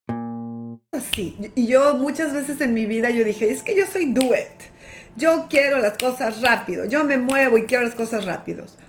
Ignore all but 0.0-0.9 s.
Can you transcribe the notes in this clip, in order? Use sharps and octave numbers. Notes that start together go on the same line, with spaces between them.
A#2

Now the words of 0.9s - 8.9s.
así. Y yo muchas veces en mi vida yo dije, es que yo soy duet yo quiero las cosas rápido, yo me muevo y quiero las cosas rápidos.